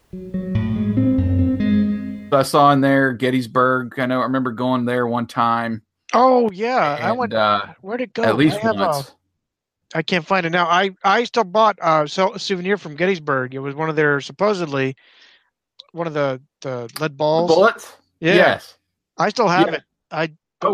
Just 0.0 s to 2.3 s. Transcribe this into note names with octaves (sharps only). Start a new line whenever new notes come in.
F#3
F#3
A2
G#3
C4
F#2
C4
G#3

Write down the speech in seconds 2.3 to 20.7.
I saw in there. Gettysburg. I know. I remember going there one time. Oh yeah, I went. uh, Where'd it go? at least I once. I can't find it now. I I still bought uh so, a souvenir from Gettysburg. It was one of their supposedly one of the the lead balls. Bullets. Yeah, Yes. I still have Yeah. it. I Oh